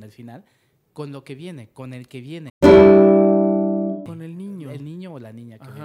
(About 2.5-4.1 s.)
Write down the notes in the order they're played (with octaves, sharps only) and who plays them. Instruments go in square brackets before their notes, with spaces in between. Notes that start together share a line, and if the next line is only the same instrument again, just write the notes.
[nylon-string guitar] G3 D4 E4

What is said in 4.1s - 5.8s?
Con el niño. El niño o la niña que Ajá.